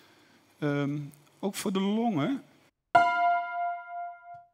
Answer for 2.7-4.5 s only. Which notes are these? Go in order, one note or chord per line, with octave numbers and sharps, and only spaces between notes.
F5 B5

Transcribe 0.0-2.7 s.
Ehm, ook voor de longen